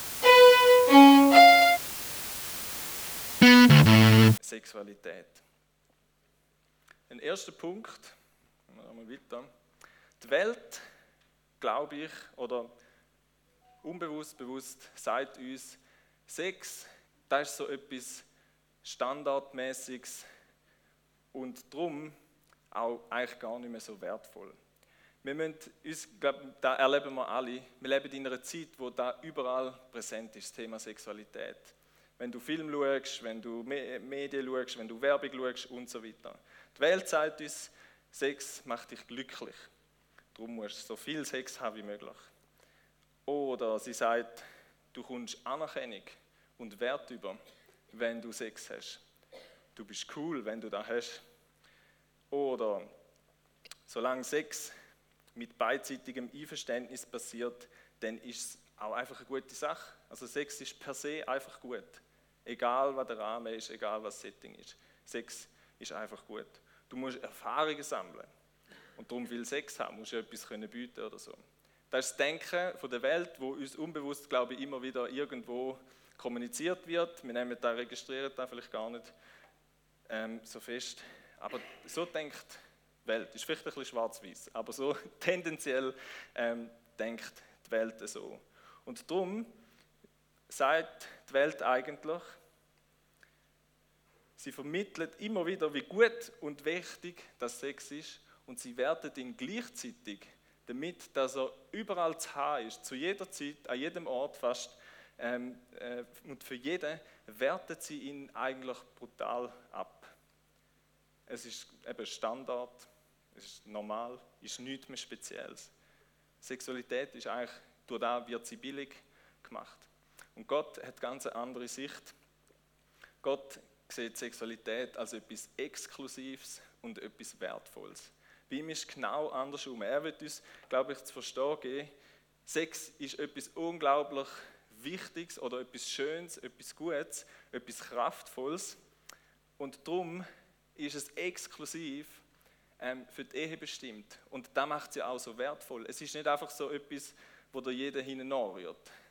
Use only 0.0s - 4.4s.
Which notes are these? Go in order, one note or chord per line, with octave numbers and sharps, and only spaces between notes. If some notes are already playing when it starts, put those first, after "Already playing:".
B4
C#4
F5
B3
D2
A2